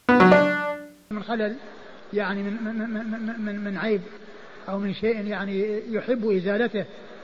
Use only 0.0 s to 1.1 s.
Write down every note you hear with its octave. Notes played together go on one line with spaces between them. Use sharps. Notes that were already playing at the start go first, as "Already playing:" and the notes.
B3
F#3
D4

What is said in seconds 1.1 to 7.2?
من خلل يعني من, من, من, من, من عيب أو من شيء يعني يحب إزالته